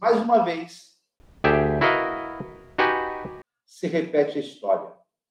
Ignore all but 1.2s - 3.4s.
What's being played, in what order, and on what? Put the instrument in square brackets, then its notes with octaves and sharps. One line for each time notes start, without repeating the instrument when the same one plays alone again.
[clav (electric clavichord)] D2 G4 G#4 E5 G5
E4 F#4 A#4 B4 D#5 F5
D#4 F#4 G4 B4 G#5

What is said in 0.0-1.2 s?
Mais uma vez,